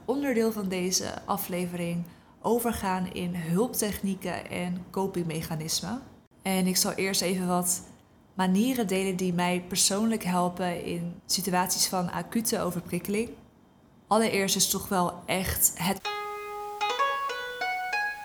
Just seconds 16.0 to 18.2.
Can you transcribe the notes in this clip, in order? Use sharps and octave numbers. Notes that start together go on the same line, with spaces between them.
G#4
G#4
B4
C#5
B4
F#5
G#5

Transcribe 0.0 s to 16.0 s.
onderdeel van deze aflevering overgaan in hulptechnieken en copingmechanismen. En ik zal eerst even wat manieren delen die mij persoonlijk helpen in situaties van acute overprikkeling. Allereerst is toch wel echt het